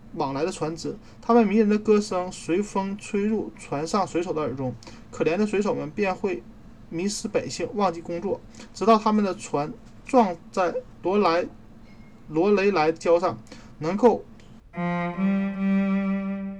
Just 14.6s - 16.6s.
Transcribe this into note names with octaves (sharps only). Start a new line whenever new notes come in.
F3
G3
G3